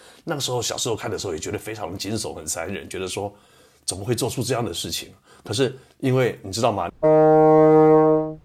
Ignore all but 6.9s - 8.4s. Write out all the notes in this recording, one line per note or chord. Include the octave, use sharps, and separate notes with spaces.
D#3